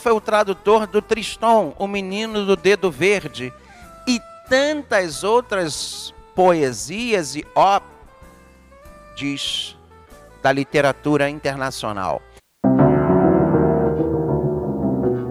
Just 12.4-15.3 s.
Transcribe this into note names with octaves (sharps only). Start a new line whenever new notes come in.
C2 C3
D2 D3
F2 F3
F#2 F#3
E2 E3
D#2 D#3
D#2 D#3
D#2 D#3
E2 E3
D#2 D#3
D2 D3
D2 D3
C#2 C#3
C2 C3
B2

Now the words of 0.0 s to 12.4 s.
foi o tradutor do Triston, o menino do dedo verde, e tantas outras poesias e óperas da literatura internacional.